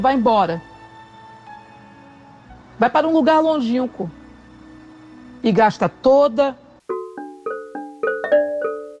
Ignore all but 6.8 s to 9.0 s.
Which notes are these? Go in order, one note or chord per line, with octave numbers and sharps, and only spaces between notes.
F#4 A4
D4
A4 C5
D4
A4 C5
E5
D4 D5
A4 C5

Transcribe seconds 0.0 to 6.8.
vai embora vai para um lugar longínquo e gasta toda